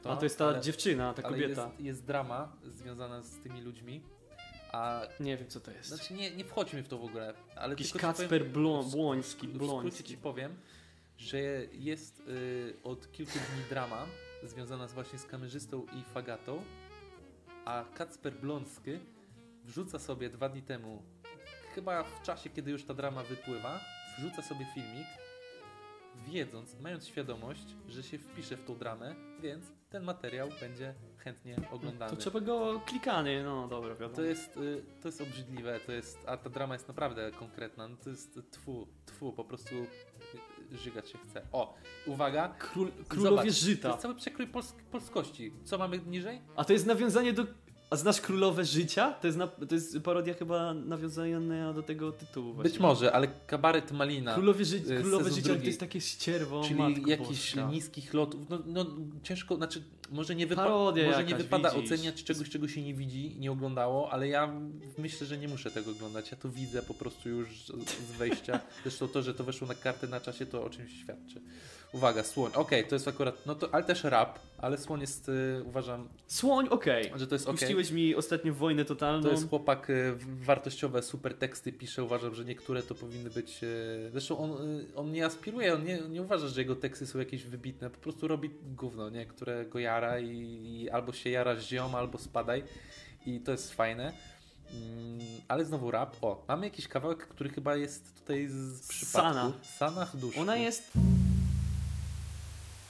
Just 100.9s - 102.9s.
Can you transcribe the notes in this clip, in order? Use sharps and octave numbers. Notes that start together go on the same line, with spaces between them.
G1 D2 C3 F#3